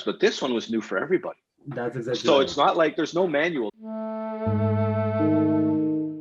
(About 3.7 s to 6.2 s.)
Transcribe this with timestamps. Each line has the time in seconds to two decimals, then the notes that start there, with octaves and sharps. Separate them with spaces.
3.76 A3
4.46 G#2
5.20 D#3